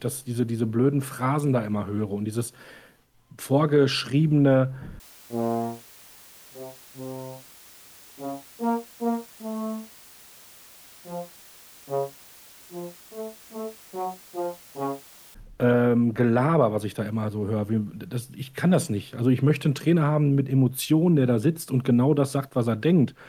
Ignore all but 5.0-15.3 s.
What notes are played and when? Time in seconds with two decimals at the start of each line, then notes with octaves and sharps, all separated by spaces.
5.32 A#2
6.54 C3
6.96 C3
8.19 C#3
8.61 A#3
9.02 A#3
9.42 A3
11.06 F3
11.89 C#3
12.71 F3
13.13 A3
13.53 A3
13.94 F#3
14.35 F3
14.76 C#3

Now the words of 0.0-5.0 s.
das, diese, diese blöden Phrasen da immer höre und dieses vorgeschriebene,